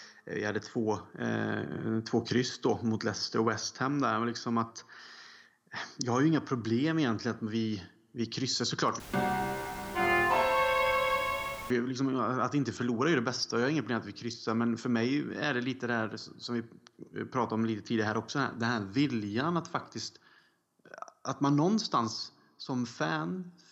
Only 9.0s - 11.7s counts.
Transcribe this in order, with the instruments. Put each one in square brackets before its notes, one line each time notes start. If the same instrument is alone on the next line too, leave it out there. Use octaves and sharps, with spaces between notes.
[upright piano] C2 F#4
[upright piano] D#1 F#5 [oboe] F4 [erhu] F5
[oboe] C5 [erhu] C#5 [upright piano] E5 A5 B5